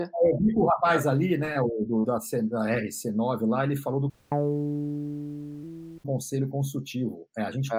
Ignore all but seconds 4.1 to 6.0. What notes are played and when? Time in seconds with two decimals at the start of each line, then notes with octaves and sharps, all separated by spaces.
4.32 D3
5.63 E3